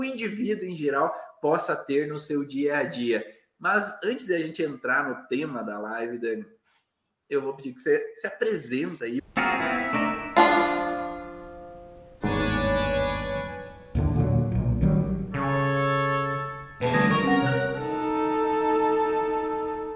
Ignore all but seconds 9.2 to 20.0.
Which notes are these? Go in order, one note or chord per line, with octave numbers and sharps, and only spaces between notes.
C4 F4 F#4 G#4 A#4
B3 C4 E4
E5
A3 D4 D#4 A#4 E5
F3 D4 F4
G1 D#2 G#2 D4 B4 C#5 G#5
D#2 A2 D3
A#2 D3 D#3 F#3
B1 A#2
A1 D#3 F#3 G3
C#3 A4 C#5
B2 G#4 B4 A5
D3 F3 G3 A3 D#6 G#6 A#6
A#4 C#6
C4 C#4 F#5
C3 C#5 F#6
D#4 A4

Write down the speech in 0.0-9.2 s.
indivíduo em geral possa ter no seu dia a dia. Mas antes de a gente entrar no tema da live, Dani, eu vou pedir que você se apresenta aí